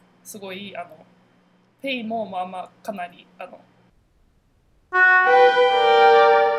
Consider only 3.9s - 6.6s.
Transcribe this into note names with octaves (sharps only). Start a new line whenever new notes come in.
F#4
B4 G5
A#4 D5